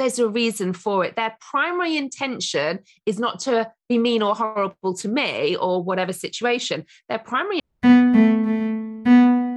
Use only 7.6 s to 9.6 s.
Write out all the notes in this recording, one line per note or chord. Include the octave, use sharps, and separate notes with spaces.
B3
A3
A3
B3